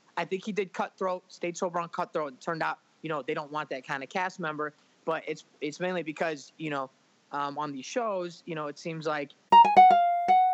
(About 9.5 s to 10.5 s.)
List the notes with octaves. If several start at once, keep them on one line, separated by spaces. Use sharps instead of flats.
A#5
G#5
F#5
F5
F#5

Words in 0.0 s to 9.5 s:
I think he did Cutthroat, stayed sober on Cutthroat. It turned out, you know, they don't want that kind of cast member. But it's it's mainly because you know, um, on these shows, you know, it seems like